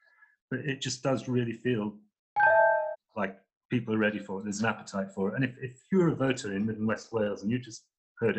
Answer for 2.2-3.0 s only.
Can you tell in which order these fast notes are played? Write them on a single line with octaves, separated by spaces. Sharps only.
G#5 G6 A5 D#5 E5